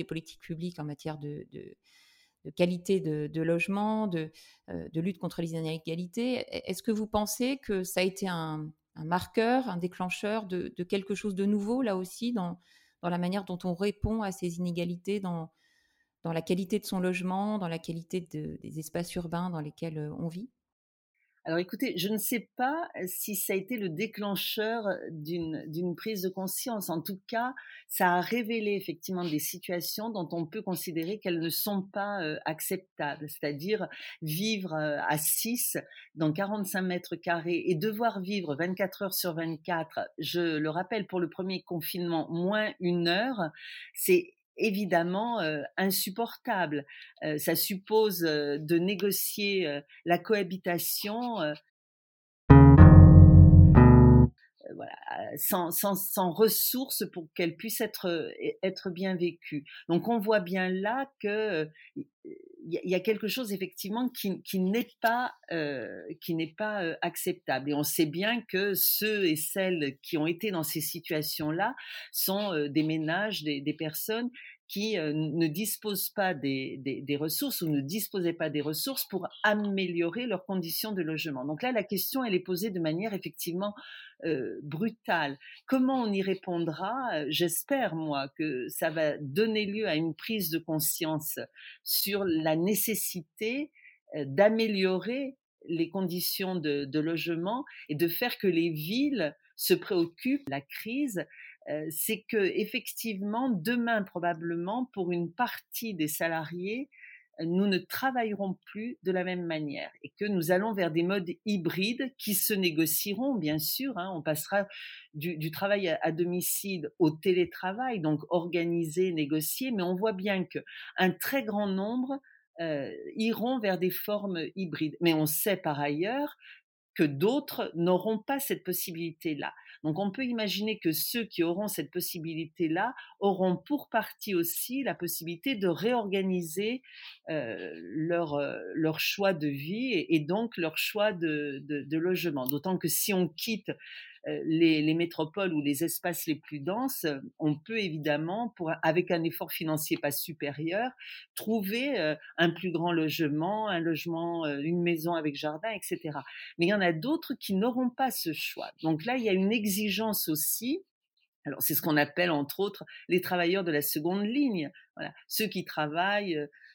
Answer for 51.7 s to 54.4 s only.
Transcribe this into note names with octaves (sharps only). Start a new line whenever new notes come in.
D#2 C#3
F#1 B1 F2 D#3
D2 B2